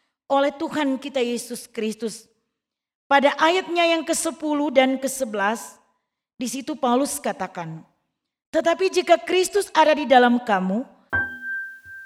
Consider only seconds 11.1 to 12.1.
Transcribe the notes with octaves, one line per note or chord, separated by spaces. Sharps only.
G6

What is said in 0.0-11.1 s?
oleh Tuhan kita Yesus Kristus. Pada ayatnya yang ke-10 dan ke-11, di situ Paulus katakan, Tetapi jika Kristus ada di dalam kamu,